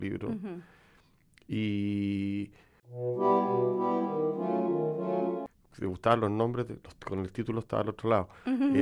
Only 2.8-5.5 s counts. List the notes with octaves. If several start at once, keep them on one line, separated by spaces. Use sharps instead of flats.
B2
G3 B3 E4 G4
B2
G3 B3 E4 G4
D#3
F#3 A3 C#4 F4
D#3
F#3 A3 C#4 F4